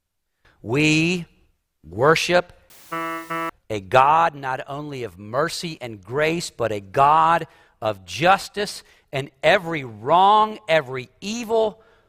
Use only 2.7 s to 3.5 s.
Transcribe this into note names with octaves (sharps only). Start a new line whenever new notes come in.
E3
E3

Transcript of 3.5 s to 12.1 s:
a God not only of mercy and grace, but a God of justice, and every wrong, every evil